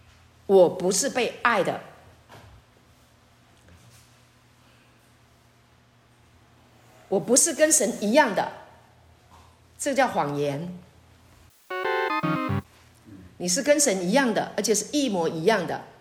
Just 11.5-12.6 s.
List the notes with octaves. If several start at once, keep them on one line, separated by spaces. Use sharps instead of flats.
F#4 C#5
F#4 G4 A4 C5
D#4 A5 C6 D#6
D#3 F3 C#4 D#4
C4 D#4
G2 C#3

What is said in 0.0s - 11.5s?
我不是被爱的，我不是跟神一样的，这叫谎言。